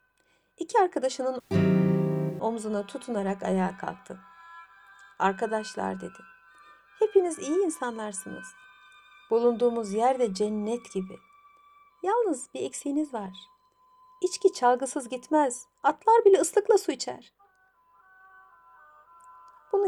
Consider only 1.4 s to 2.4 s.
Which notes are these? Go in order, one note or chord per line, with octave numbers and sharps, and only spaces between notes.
D#3 F#3 C4 E4 G4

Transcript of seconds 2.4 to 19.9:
omzuna tutunarak ayağa kalktı. Arkadaşlar dedi. Hepiniz iyi insanlarsınız. Bulunduğumuz yer de cennet gibi. Yalnız bir eksiğiniz var. İçki çalgısız gitmez. Atlar bile ıslıkla su içer. Bunu